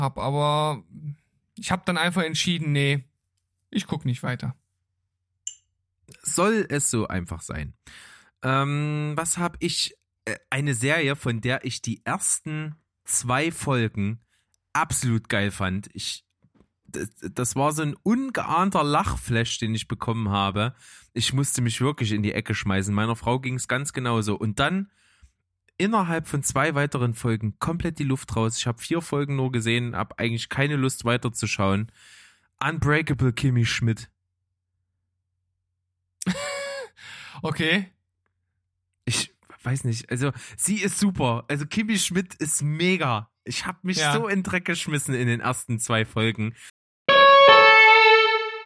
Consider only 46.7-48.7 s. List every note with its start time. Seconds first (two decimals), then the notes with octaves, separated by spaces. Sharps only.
47.09 C#5
47.49 A4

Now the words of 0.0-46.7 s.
habe, aber ich habe dann einfach entschieden, nee, ich guck nicht weiter. Soll es so einfach sein. Ähm, was habe ich? Äh, eine Serie, von der ich die ersten zwei Folgen absolut geil fand. Ich das, war so ein ungeahnter Lachflash, den ich bekommen habe. Ich musste mich wirklich in die Ecke schmeißen. Meiner Frau ging es ganz genauso. Und dann innerhalb von zwei weiteren Folgen komplett die Luft raus. Ich habe vier Folgen nur gesehen, habe eigentlich keine Lust weiterzuschauen. Unbreakable Kimmy Schmidt. Okay. Ich weiß nicht, also sie ist super. Also Kimmy Schmidt ist mega. Ich habe mich Ja. so in Dreck geschmissen in den ersten zwei Folgen.